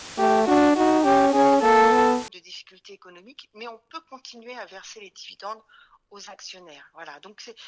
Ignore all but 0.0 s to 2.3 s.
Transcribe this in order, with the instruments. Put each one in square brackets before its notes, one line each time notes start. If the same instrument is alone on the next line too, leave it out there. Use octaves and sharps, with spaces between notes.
[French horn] A3 [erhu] G4
[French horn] D4 [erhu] F#4
[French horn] D#4 [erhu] F#4
[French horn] C#4 [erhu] G4
[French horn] C#4 [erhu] G#4
[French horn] A#3 [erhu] A4
[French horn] B3